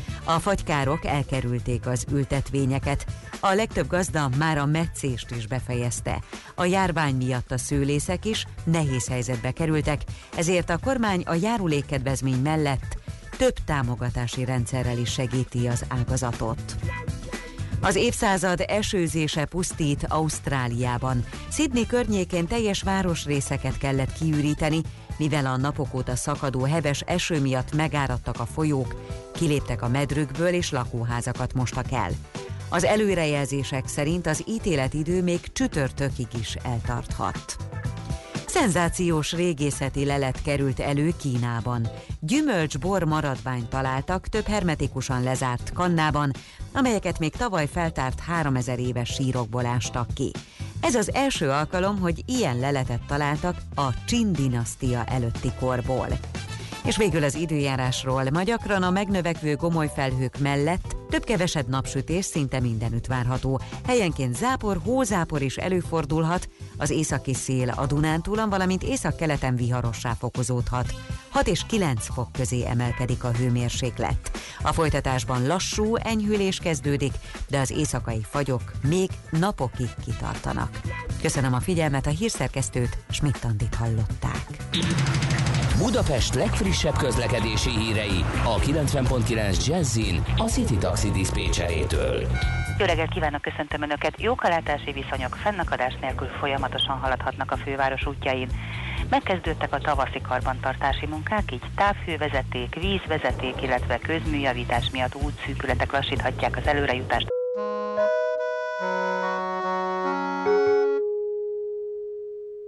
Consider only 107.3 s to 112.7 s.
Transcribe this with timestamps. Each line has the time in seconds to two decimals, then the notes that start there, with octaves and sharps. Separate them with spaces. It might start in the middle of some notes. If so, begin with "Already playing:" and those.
Already playing: B4
107.56 G#3
107.97 B4 D#5
108.39 B4
108.80 F#3
109.22 F#4
109.63 F#3
110.04 C#4
110.46 G#4 F#5
110.66 G#4